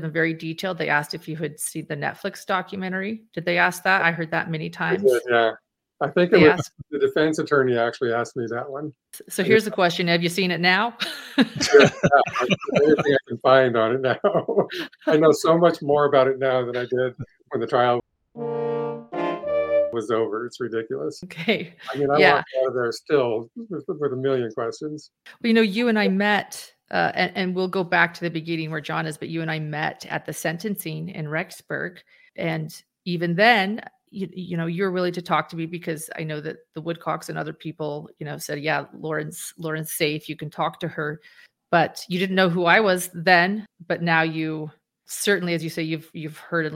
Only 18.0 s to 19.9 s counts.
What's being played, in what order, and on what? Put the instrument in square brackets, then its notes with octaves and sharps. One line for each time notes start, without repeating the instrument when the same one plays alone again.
[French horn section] D3 A#3
E3 F3 G#3 D4 F4
D#2 D5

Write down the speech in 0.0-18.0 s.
and very detailed. They asked if you had seen the Netflix documentary. Did they ask that? I heard that many times. Did, yeah. I think it was asked, the defense attorney actually asked me that one. So here's the question: Have you seen it now? yeah, anything I can find on it now. I know so much more about it now than I did when the trial